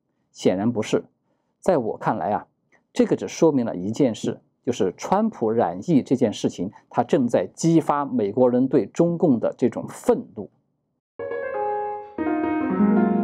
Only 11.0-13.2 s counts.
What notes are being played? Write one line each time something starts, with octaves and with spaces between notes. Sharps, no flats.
C#5
C#5
C5
G#4
D#4
F4
D#4
C4
F#3
G#3
A#3
F4